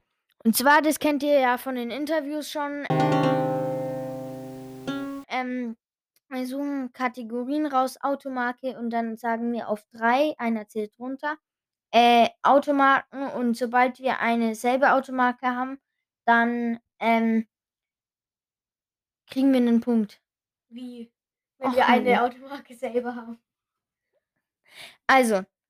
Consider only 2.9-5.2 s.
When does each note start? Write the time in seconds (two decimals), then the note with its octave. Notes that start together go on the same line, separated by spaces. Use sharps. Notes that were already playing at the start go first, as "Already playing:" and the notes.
Already playing: C3 D#3 G#3
3.00 D4
3.12 C#4
3.23 C4
4.88 C#4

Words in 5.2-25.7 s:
Ähm, wir suchen Kategorien raus, Automarke, und dann sagen wir auf drei, einer zählt runter, äh, Automarken. Und sobald wir eine selbe Automarke haben, dann ähm, kriegen wir einen Punkt. Wie? Wenn Och, wir eine Junge. Automarke selber haben. Also,